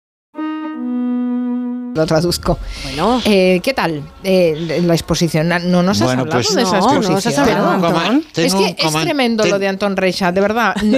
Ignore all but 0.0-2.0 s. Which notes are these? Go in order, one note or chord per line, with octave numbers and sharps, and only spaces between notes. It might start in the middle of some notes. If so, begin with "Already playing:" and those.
D#4
B3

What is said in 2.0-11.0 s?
lo traduzco. Bueno. Eh, ¿Qué tal eh, la exposición? No nos has Bueno, hablado pues- de esa No, no exposición. nos has hablado, Tengo tengo Es que es tremendo lo de Antón Reixa, de verdad.